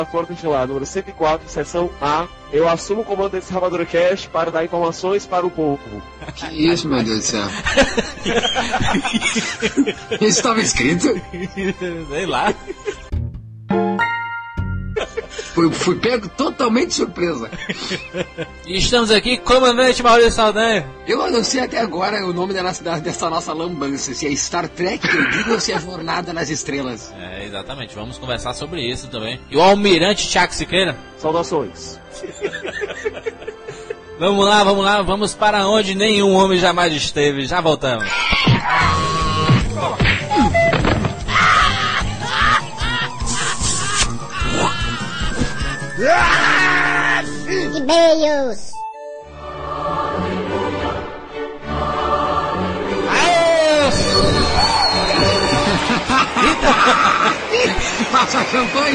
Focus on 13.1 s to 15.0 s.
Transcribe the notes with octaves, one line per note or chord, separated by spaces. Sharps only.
E2 A#2
A2
G3 F4 A4 G#5
A#5 F6 A#6 C7
F1 F#2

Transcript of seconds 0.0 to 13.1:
Frota Estelar, número 104, seção A, eu assumo o comando desse Ramadura Cast para dar informações para o povo. Que isso, meu Deus do céu. Isso estava escrito? Sei lá.